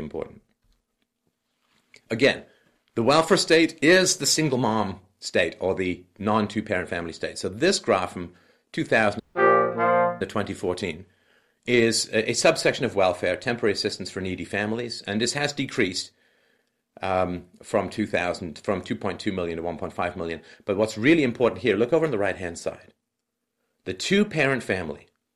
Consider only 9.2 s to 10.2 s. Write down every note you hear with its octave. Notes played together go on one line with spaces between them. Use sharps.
A#2 F3 G4
A#2 F3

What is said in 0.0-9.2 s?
important. Again, the welfare state is the single mom state or the non two parent family state. So this graph from 2000